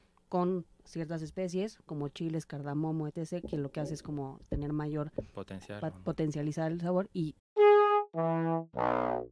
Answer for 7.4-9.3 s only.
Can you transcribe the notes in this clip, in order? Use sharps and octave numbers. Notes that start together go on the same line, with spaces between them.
G#4
E3
B1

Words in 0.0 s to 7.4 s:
con ciertas especies como chiles, cardamomo, etc., que lo que hace es como tener mayor, Potencial. potencializar el sabor y